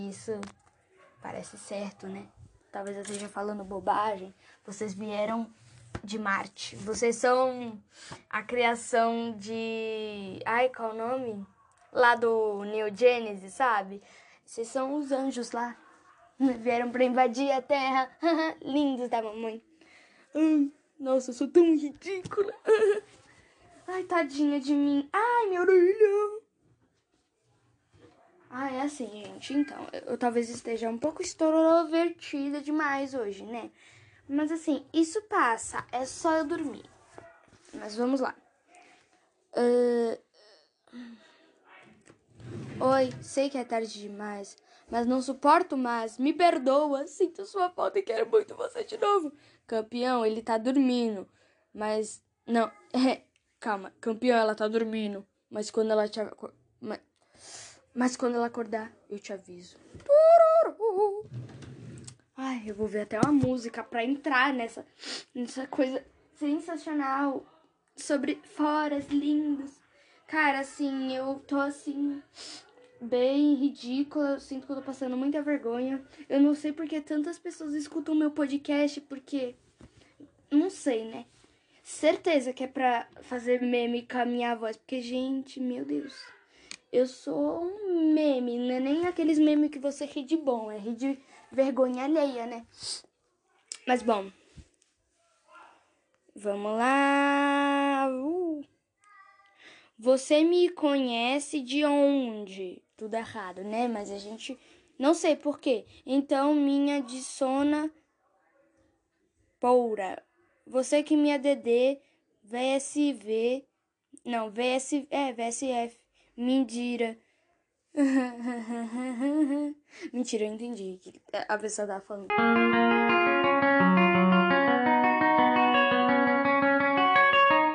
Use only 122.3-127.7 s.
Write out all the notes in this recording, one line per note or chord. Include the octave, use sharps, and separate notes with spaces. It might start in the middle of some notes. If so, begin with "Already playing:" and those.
Already playing: G#4
A#3
F4
A#3
G#4
F4
C#4
C#4
C#4
F#3
F4
F#3
F4
C#4
B3
D#4
F#4
D#4
B3
F#4
C#5
B3
C#4
C#4
C#4
C#4
C#4
F#4
C#5
C#5
D#4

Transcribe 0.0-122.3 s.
isso parece certo, né? Talvez eu esteja falando bobagem. Vocês vieram de Marte. Vocês são a criação de. Ai, qual o nome? Lá do Neo Genesis, sabe? Vocês são os anjos lá. Vieram pra invadir a Terra. Lindos da mamãe. nossa, eu sou tão ridícula. Ai, tadinha de mim. Ai, meu orelha. Ah, é assim, gente. Então, eu, eu talvez esteja um pouco extrovertida demais hoje, né? Mas assim, isso passa, é só eu dormir. Mas vamos lá. Uh... Oi, sei que é tarde demais, mas não suporto mais. Me perdoa, sinto sua falta e quero muito você de novo. Campeão, ele tá dormindo, mas não, é, calma, campeão, ela tá dormindo, mas quando ela te mas, mas quando ela acordar, eu te aviso. Ai, eu vou ver até uma música pra entrar nessa, nessa coisa sensacional sobre foras lindos. Cara, assim, eu tô assim, bem ridícula. Eu sinto que eu tô passando muita vergonha. Eu não sei porque tantas pessoas escutam meu podcast, porque. Não sei, né? Certeza que é pra fazer meme com a minha voz, porque, gente, meu Deus. Eu sou um meme, não é nem aqueles memes que você ri de bom, é rir de vergonha alheia, né? Mas bom. Vamos lá. Uh. Você me conhece de onde? Tudo errado, né? Mas a gente não sei por quê. Então minha dissona poura. Você que me ADD VSV não, VS é VSF Mentira. Mentira, eu entendi. A pessoa tava falando.